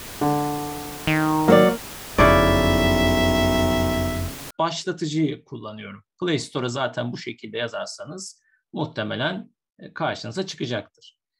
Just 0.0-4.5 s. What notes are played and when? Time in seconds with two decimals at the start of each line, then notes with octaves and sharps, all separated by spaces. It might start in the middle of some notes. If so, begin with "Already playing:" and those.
0.21 D3
1.07 D#3
1.48 F#3 A#3 C#5 D5
2.18 F#1 B1 F2 C#3 E4 D5 E5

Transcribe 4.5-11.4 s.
başlatıcıyı kullanıyorum. Play Store'a zaten bu şekilde yazarsanız muhtemelen e, karşınıza çıkacaktır.